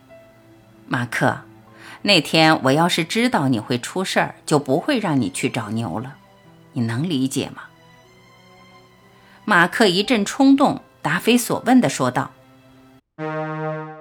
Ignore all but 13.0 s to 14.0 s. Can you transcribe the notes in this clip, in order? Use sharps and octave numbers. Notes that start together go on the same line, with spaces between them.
D#3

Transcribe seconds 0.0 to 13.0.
：“马克。”那天我要是知道你会出事儿，就不会让你去找牛了。你能理解吗？马克一阵冲动，答非所问地说道